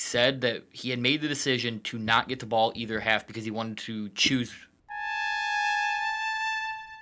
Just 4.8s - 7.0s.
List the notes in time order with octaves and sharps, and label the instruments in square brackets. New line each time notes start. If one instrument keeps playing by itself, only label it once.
[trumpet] G#5 [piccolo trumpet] A5